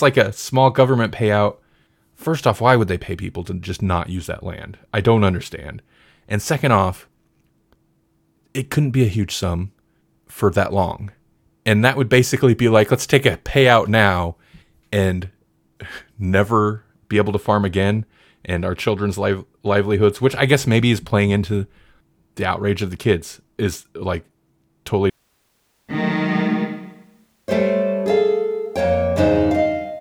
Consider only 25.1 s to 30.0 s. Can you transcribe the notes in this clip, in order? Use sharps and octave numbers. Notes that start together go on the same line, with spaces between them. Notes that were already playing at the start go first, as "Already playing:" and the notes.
D#3 F#3 G#3 A3
G3 A3 G4 C5 C#5
G#4 A4 F5
F2 A#3 C#5 G5
E2 G2 C#3 D4 D#4 C5
D#5 F5